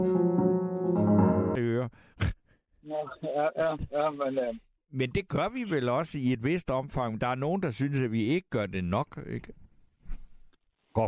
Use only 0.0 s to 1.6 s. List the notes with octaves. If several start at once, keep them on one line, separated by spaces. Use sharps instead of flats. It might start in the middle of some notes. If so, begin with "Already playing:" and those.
Already playing: F#3
F3
F#3
F3
G#2
G#2
F#2
F#2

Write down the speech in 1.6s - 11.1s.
ører. Nå, ja, ja, ja, men... Øh, Men det gør vi vel også i et vist omfang. Der er nogen, der synes, at vi ikke gør det nok. Ikke? Går